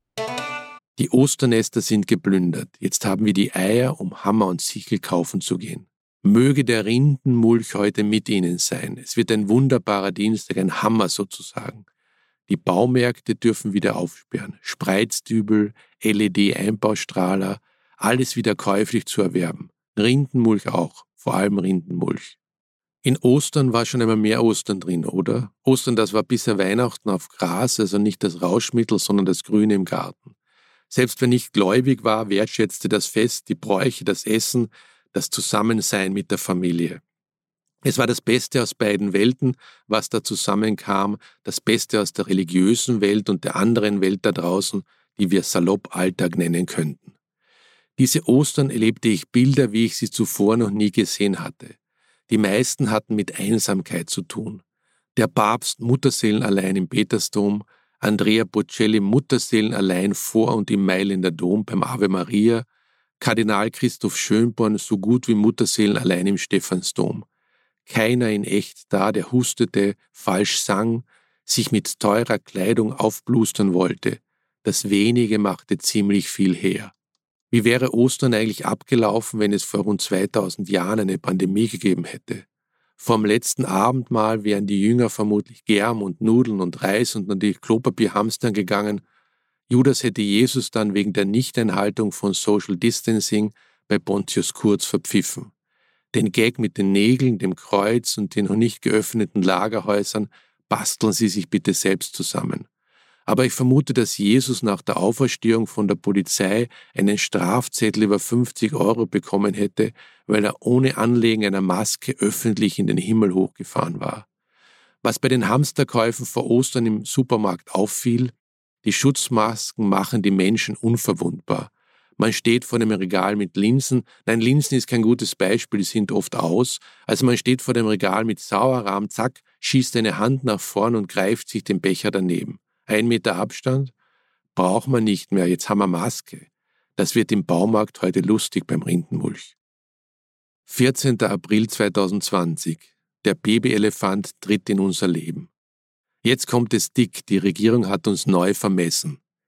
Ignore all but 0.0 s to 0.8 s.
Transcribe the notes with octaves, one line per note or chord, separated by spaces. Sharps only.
A3
B3
D4